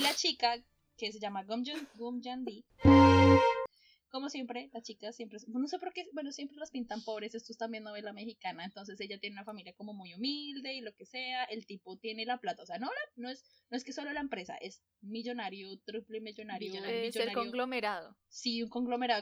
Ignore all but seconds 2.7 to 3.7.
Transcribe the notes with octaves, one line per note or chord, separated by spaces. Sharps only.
F#2 C#4 A#4 C5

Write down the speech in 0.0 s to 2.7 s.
la chica, que se llama Gum Jun- Gum